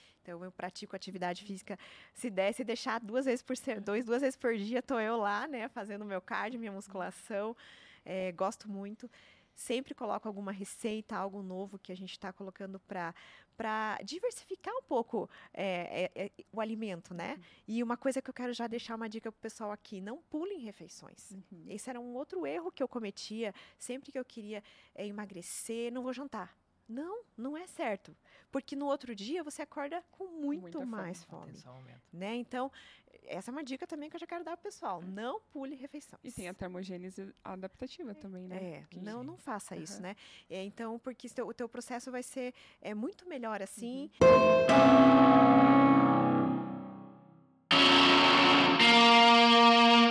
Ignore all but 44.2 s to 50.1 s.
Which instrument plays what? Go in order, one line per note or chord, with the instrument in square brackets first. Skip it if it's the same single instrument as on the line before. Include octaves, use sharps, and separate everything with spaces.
[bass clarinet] A3 [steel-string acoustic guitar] C5
[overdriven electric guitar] G2 C3 [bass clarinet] C#4 [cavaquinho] E5
[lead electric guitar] E2 C#4
A#3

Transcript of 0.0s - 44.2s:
Então, eu pratico atividade física. Se der, se deixar duas vezes por ser, dois, duas vezes por dia, tô eu lá, né? Fazendo meu cardio, minha musculação. É, gosto muito. Sempre coloco alguma receita, algo novo que a gente está colocando para para diversificar um pouco é, é, é, o alimento, né? E uma coisa que eu quero já deixar uma dica pro pessoal aqui: não pulem refeições. Uhum. Esse era um outro erro que eu cometia sempre que eu queria é, emagrecer, não vou jantar. Não, não é certo. Porque no outro dia você acorda com muito Muita fome. mais fome. Aumenta. Né? Então, essa é uma dica também que eu já quero dar pro pessoal. Não pule refeições. E tem a termogênese adaptativa também, né? É, não, Sim. não faça isso, Aham. né? É, então, porque seu- o teu processo vai ser é, muito melhor assim,